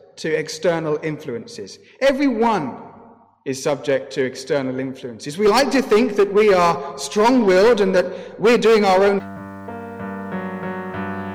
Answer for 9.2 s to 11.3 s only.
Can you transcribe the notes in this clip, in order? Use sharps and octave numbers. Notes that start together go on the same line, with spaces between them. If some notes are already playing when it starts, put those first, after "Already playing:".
Already playing: G2
G2
A#3
G2
F#3
F#3
G2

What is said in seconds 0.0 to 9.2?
to external influences. Everyone is subject to external influences. We like to think that we are strong willed and that we're doing our own